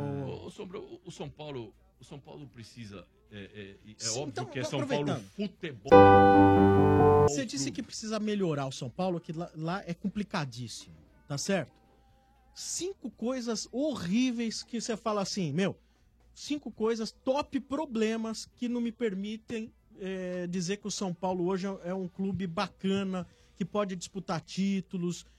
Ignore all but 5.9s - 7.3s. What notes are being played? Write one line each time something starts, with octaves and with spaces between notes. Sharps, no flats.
G2 G4 B4
G2
G2
G2
D3
D3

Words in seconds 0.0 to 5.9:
O, o o- o São Paulo, o São Paulo precisa. É, é- é Sim, óbvio então, que é São Paulo futebol.